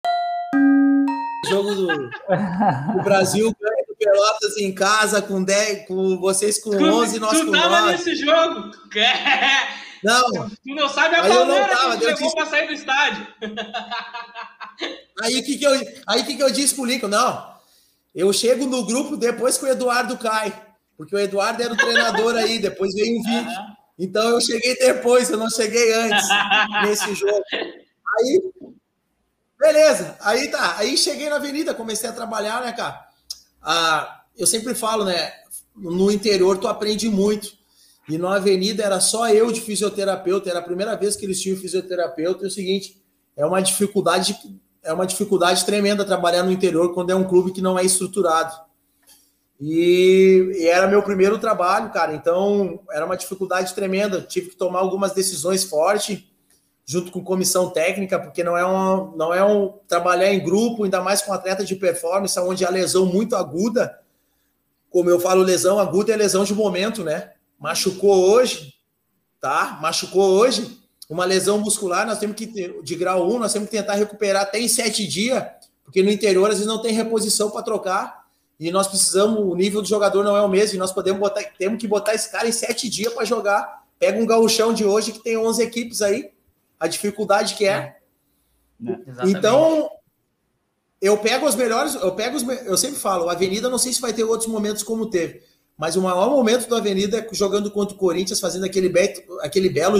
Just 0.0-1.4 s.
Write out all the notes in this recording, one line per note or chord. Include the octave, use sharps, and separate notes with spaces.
F5
C#4
A#5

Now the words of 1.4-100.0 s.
jogo do, do Brasil, ganha Pelotas em casa com 10, com vocês com tu, 11, nós tu com 9. Tu tava nesse jogo. Não. Tu não sabe a palavra que levou disse... pra sair do estádio. Aí o que que eu, aí que que eu disse pro Lincoln? Não, eu chego no grupo depois que o Eduardo cai, porque o Eduardo era o treinador aí, depois veio um vídeo. Então eu cheguei depois, eu não cheguei antes nesse jogo. Aí, beleza, aí tá, aí cheguei na avenida, comecei a trabalhar, né, cara? Ah, eu sempre falo, né, no interior tu aprende muito. E na avenida era só eu de fisioterapeuta, era a primeira vez que eles tinham fisioterapeuta. É o seguinte, é uma dificuldade, é uma dificuldade tremenda trabalhar no interior quando é um clube que não é estruturado. E, e era meu primeiro trabalho, cara. Então era uma dificuldade tremenda. Tive que tomar algumas decisões fortes junto com comissão técnica, porque não é um, não é um trabalhar em grupo, ainda mais com atleta de performance, onde a lesão muito aguda, como eu falo, lesão aguda é lesão de momento, né? machucou hoje, tá? Machucou hoje, uma lesão muscular, nós temos que ter, de grau 1, nós temos que tentar recuperar até em sete dias, porque no interior às vezes não tem reposição para trocar, e nós precisamos, o nível do jogador não é o mesmo, e nós podemos botar, temos que botar esse cara em sete dias para jogar. Pega um gauchão de hoje que tem 11 equipes aí, a dificuldade que é. é. é então, eu pego os melhores, eu pego os, eu sempre falo, a Avenida não sei se vai ter outros momentos como teve, mas o maior momento do Avenida é jogando contra o Corinthians, fazendo aquele, be aquele belo